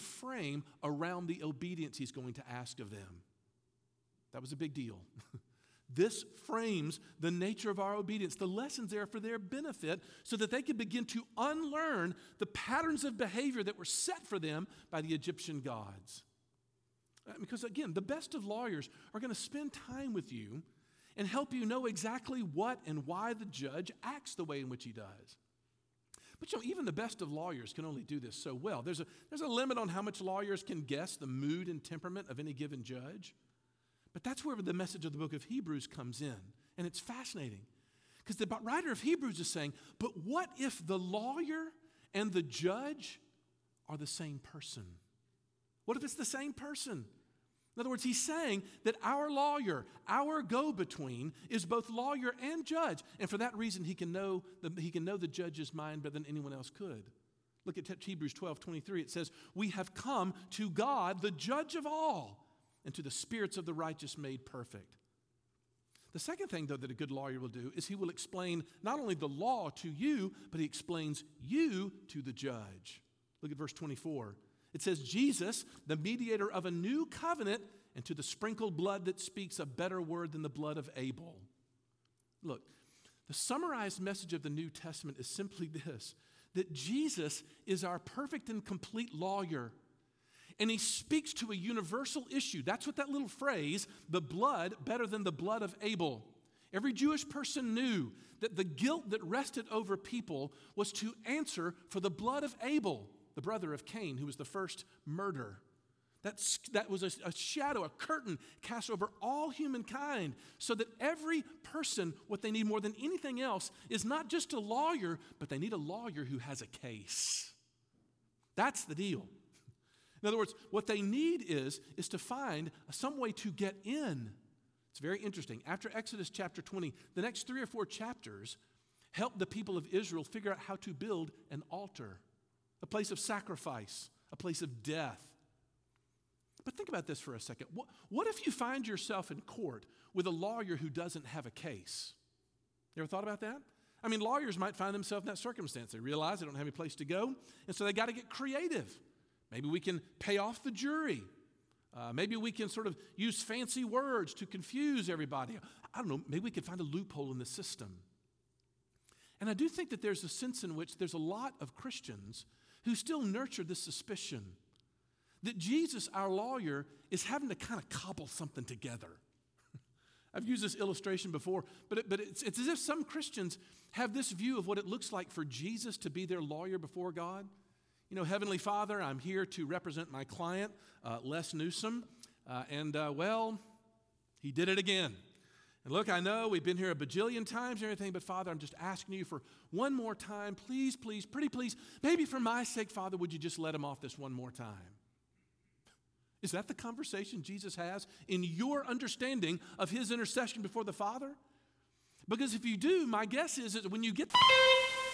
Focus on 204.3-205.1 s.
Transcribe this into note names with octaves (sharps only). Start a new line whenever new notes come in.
B5
C6
C5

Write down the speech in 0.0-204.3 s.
frame around the obedience he's going to ask of them. That was a big deal. this frames the nature of our obedience. The lessons there for their benefit so that they could begin to unlearn the patterns of behavior that were set for them by the Egyptian gods. Uh, because again, the best of lawyers are going to spend time with you and help you know exactly what and why the judge acts the way in which he does. But you know, even the best of lawyers can only do this so well. There's a, there's a limit on how much lawyers can guess the mood and temperament of any given judge. But that's where the message of the book of Hebrews comes in. And it's fascinating because the writer of Hebrews is saying, but what if the lawyer and the judge are the same person? What if it's the same person? In other words, he's saying that our lawyer, our go between, is both lawyer and judge. And for that reason, he can, know the, he can know the judge's mind better than anyone else could. Look at Hebrews 12 23. It says, We have come to God, the judge of all, and to the spirits of the righteous made perfect. The second thing, though, that a good lawyer will do is he will explain not only the law to you, but he explains you to the judge. Look at verse 24. It says, Jesus, the mediator of a new covenant, and to the sprinkled blood that speaks a better word than the blood of Abel. Look, the summarized message of the New Testament is simply this that Jesus is our perfect and complete lawyer. And he speaks to a universal issue. That's what that little phrase, the blood better than the blood of Abel. Every Jewish person knew that the guilt that rested over people was to answer for the blood of Abel the brother of Cain, who was the first murderer. That's, that was a, a shadow, a curtain cast over all humankind, so that every person, what they need more than anything else, is not just a lawyer, but they need a lawyer who has a case. That's the deal. In other words, what they need is, is to find some way to get in. It's very interesting. After Exodus chapter 20, the next three or four chapters help the people of Israel figure out how to build an altar a place of sacrifice, a place of death. But think about this for a second. What, what if you find yourself in court with a lawyer who doesn't have a case? You ever thought about that? I mean, lawyers might find themselves in that circumstance. They realize they don't have any place to go, and so they got to get creative. Maybe we can pay off the jury. Uh, maybe we can sort of use fancy words to confuse everybody. I don't know, maybe we could find a loophole in the system. And I do think that there's a sense in which there's a lot of Christians who still nurture this suspicion that Jesus, our lawyer, is having to kind of cobble something together. I've used this illustration before, but, it, but it's, it's as if some Christians have this view of what it looks like for Jesus to be their lawyer before God. You know, Heavenly Father, I'm here to represent my client, uh, Les Newsom, uh, and uh, well, he did it again. And look, I know we've been here a bajillion times and everything, but Father, I'm just asking you for one more time. Please, please, pretty please, maybe for my sake, Father, would you just let him off this one more time? Is that the conversation Jesus has in your understanding of his intercession before the Father? Because if you do, my guess is that when you get